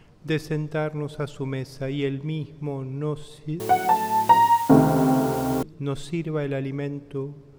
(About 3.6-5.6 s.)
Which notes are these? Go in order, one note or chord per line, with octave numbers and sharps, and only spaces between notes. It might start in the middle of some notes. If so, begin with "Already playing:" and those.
Already playing: A2 F#3 A3
F#5
A5
A#5
C#2 C3 D#3 A3